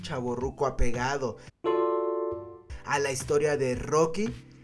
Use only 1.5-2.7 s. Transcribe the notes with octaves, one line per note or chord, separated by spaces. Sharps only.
F4 F#4 A4 D5 C6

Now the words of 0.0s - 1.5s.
chaborruco apegado